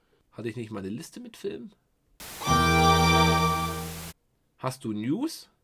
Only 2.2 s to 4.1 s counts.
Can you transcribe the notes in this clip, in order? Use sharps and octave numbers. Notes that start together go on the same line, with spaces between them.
E2 E4 A#4 G5 D6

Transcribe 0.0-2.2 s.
Hatte ich nicht mal eine Liste mit Film?